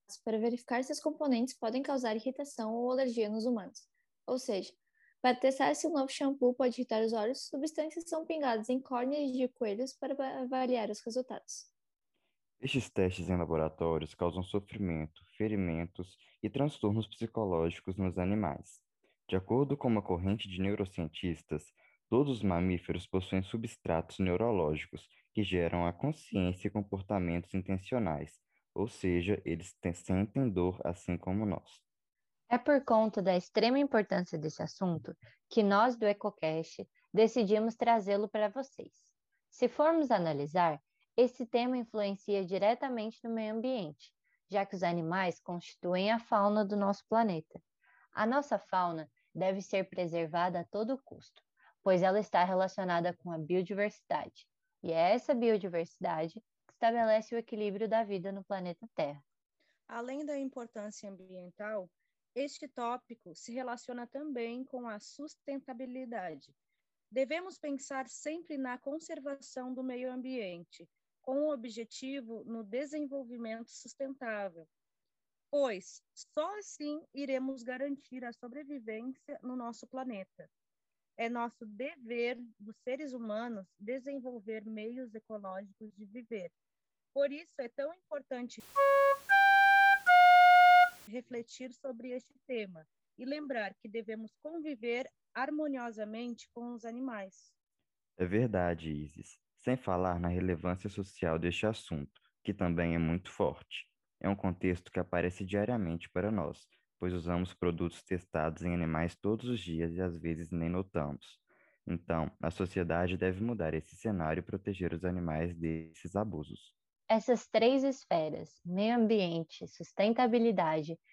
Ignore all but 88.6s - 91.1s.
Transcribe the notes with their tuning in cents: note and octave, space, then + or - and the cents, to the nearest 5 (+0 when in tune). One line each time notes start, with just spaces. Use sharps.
C#5 +0
G5 +10
F5 +45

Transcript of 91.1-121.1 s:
refletir sobre este tema e lembrar que devemos conviver harmoniosamente com os animais. É verdade, Isis. Sem falar na relevância social deste assunto que também é muito forte. É um contexto que aparece diariamente para nós, pois usamos produtos testados em animais todos os dias e às vezes nem notamos. Então, a sociedade deve mudar esse cenário e proteger os animais desses abusos. Essas três esferas, meio ambiente, sustentabilidade